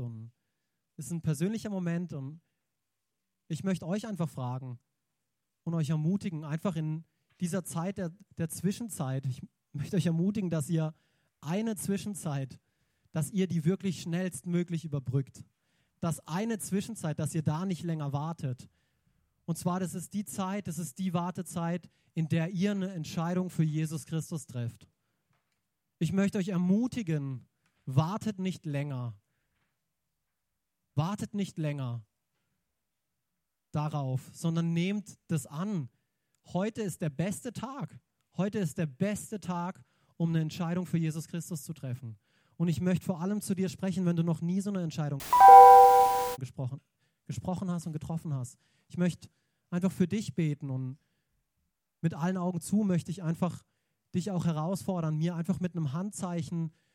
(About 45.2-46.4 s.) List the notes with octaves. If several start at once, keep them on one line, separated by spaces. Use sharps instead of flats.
B5
G5
B4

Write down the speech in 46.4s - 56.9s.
gesprochen, gesprochen hast und getroffen hast. Ich möchte einfach für dich beten und mit allen Augen zu möchte ich einfach dich auch herausfordern, mir einfach mit einem Handzeichen,